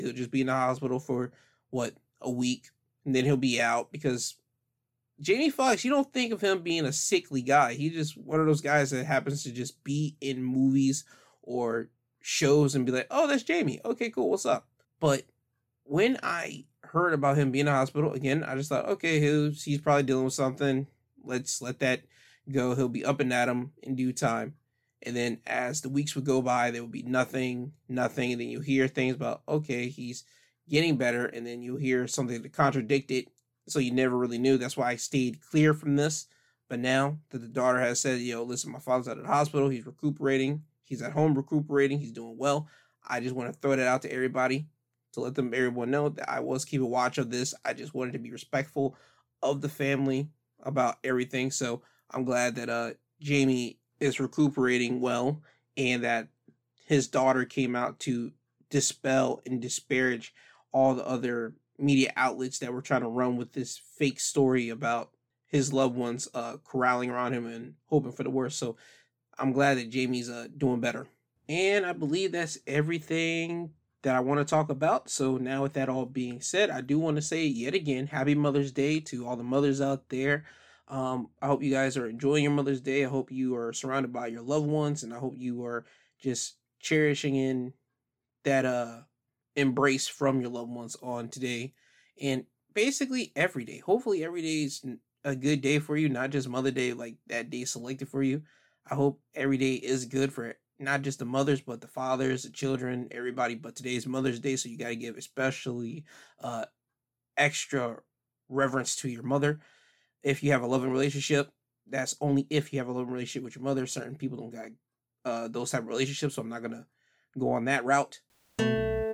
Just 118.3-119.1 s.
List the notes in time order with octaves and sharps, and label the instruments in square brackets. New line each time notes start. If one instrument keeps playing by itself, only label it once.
[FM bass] B2 [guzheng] A3
[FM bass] B1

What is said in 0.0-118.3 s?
he'll just be in the hospital for what a week and then he'll be out because Jamie Foxx, you don't think of him being a sickly guy. He's just one of those guys that happens to just be in movies or shows and be like, oh, that's Jamie. Okay, cool. What's up? But when I heard about him being in hospital, again, I just thought, okay, he's, he's probably dealing with something. Let's let that go. He'll be up and at him in due time. And then as the weeks would go by, there would be nothing, nothing. And then you hear things about, okay, he's getting better. And then you hear something to contradict it so you never really knew. That's why I stayed clear from this. But now that the daughter has said, yo, listen, my father's out of the hospital, he's recuperating, he's at home recuperating, he's doing well. I just want to throw that out to everybody to let them everyone know that I was keeping watch of this. I just wanted to be respectful of the family about everything. So I'm glad that uh Jamie is recuperating well and that his daughter came out to dispel and disparage all the other media outlets that were trying to run with this fake story about his loved ones uh, corralling around him and hoping for the worst. So I'm glad that Jamie's uh, doing better. And I believe that's everything that I want to talk about. So now with that all being said, I do want to say yet again, happy Mother's Day to all the mothers out there. Um, I hope you guys are enjoying your Mother's Day. I hope you are surrounded by your loved ones and I hope you are just cherishing in that uh embrace from your loved ones on today and basically every day. Hopefully, every day is a good day for you, not just Mother Day, like that day selected for you. I hope every day is good for not just the mothers, but the fathers, the children, everybody. But today's Mother's Day, so you got to give especially uh, extra reverence to your mother. If you have a loving relationship, that's only if you have a loving relationship with your mother. Certain people don't got uh, those type of relationships, so I'm not gonna go on that route.